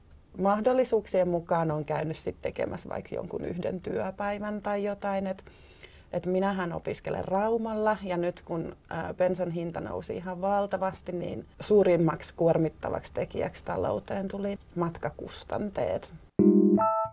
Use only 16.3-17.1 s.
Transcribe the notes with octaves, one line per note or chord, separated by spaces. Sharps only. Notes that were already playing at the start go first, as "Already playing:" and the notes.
G3 G#3 D#4 F4 G4
E5 A5 E6